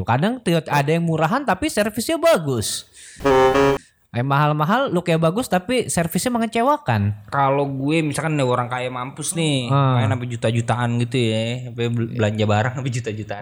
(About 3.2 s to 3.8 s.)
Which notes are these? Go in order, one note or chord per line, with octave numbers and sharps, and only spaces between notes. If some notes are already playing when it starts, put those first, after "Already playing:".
C#3
C3
C#3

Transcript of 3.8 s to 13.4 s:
Yang mahal-mahal looknya bagus tapi servisnya mengecewakan. Kalau gue misalkan nih orang kaya mampus nih, Ah. main sampai juta-jutaan gitu ya, sampai bel- belanja barang sampai juta-jutaan.